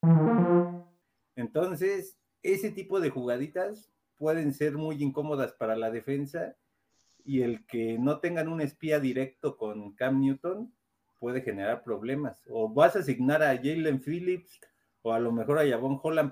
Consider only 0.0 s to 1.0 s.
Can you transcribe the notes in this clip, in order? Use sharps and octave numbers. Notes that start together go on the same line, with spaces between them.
E3
D#3
A#3
F3